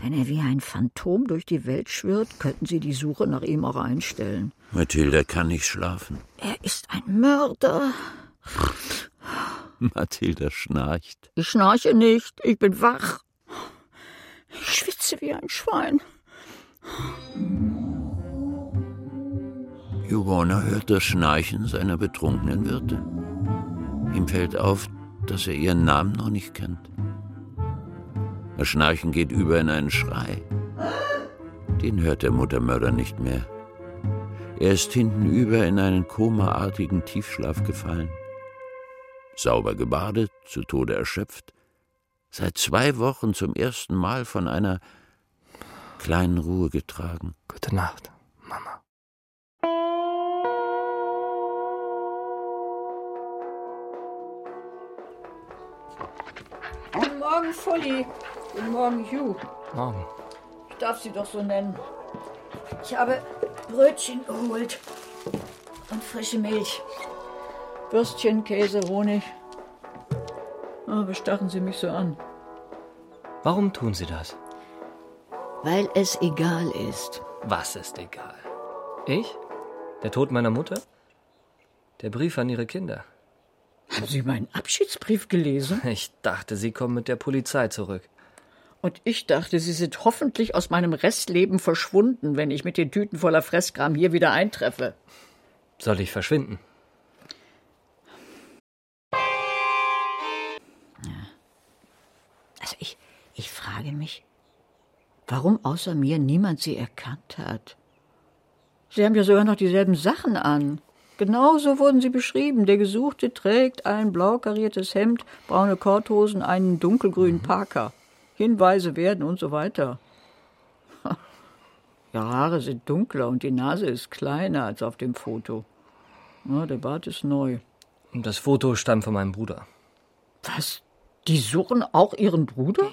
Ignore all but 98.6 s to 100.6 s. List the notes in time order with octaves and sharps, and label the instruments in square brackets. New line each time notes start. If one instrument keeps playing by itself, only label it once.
[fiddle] G4 G#4 [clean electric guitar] C5
[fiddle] D#4 A4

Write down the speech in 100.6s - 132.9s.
Also ich, ich frage mich, warum außer mir niemand sie erkannt hat. Sie haben ja sogar noch dieselben Sachen an. Genauso wurden sie beschrieben. Der Gesuchte trägt ein blau kariertes Hemd, braune Korthosen, einen dunkelgrünen Parker. Hinweise werden und so weiter. Ihre Haare sind dunkler und die Nase ist kleiner als auf dem Foto. Ja, der Bart ist neu. Und das Foto stammt von meinem Bruder. Was? Die suchen auch ihren Bruder?